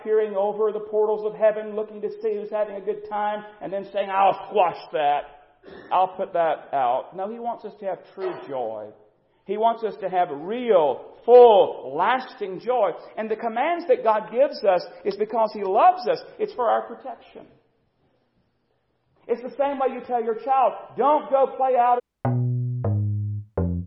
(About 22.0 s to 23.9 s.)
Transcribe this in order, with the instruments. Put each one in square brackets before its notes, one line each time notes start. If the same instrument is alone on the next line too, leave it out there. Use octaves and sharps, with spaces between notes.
[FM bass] B2
G#2
F2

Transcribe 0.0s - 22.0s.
peering over the portals of heaven looking to see who's having a good time and then saying, I'll squash that. I'll put that out. No, He wants us to have true joy. He wants us to have real, full, lasting joy. And the commands that God gives us is because He loves us. It's for our protection. It's the same way you tell your child, don't go play out